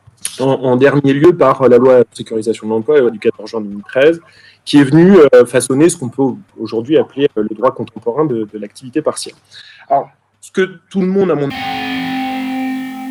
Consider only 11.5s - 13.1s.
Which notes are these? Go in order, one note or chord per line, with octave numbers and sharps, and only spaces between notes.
C4 F#5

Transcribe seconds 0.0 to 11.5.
en, dernier lieu par la loi de sécurisation de l'emploi, la loi du 14 juin 2013, qui est venue euh, façonner ce qu'on peut aujourd'hui appeler euh, le droit contemporain de, de l'activité partielle. Alors, que tout le monde, à mon